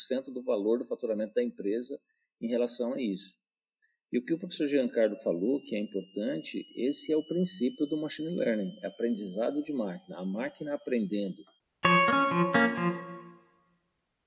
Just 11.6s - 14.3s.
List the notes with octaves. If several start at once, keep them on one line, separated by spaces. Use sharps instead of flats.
F3 C#5
A#3
C#4
F3
A#3 C#4
F3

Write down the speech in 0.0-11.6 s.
do valor do faturamento da empresa em relação a isso. E o que o professor Giancarlo falou, que é importante, esse é o princípio do machine learning, é aprendizado de máquina. A máquina aprendendo